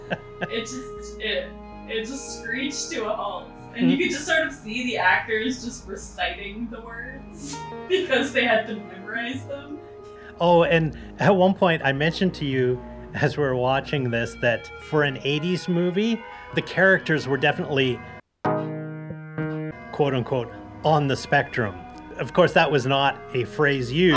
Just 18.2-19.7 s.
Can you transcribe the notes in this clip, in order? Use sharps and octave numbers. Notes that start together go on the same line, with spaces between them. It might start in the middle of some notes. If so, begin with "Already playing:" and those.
B2 D#3 G#3 B3 D#4
D#3